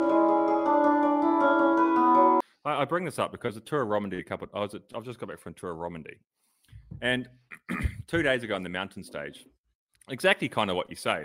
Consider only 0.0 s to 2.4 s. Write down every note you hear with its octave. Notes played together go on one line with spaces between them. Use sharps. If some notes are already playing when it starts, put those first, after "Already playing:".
Already playing: C#4 E4 G#4 D5
G#3
G#4
G#4
D4
D4
D5
E4
C#4
C#4
B4
B3
F#3